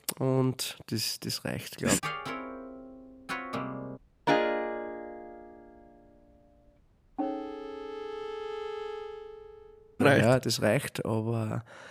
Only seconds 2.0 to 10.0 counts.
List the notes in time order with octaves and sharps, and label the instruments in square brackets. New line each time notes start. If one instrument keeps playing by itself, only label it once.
[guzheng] G4 G#4 C#5 D5 F5 G5
C4 E4 F4 A#4 C#5
C4 F4 F#4 B4 C#5
C3 G3 G#3 A#3
[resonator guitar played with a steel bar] A#3 D4 F4 G#4 D#5
[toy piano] C#4 D#4 C#5 [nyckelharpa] G#4 A4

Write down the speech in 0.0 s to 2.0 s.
Und das, das reicht, glaube ich.